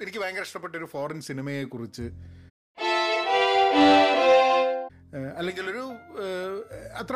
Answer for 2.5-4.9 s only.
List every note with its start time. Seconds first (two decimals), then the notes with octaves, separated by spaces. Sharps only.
2.79 F4 A4 E5
3.25 G4 B4 F5
3.71 D4 G4 B4 E5
4.16 C4 F4 C5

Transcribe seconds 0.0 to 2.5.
എനിക്ക് ഭയങ്കര ഇഷ്ടപ്പെട്ട ഒരു ഫോറിൻ സിനിമയെക്കുറിച്ച്